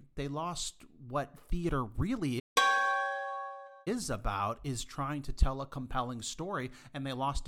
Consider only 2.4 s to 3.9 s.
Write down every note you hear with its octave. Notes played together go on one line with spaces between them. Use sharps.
C#5 G5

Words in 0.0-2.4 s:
They lost what theater really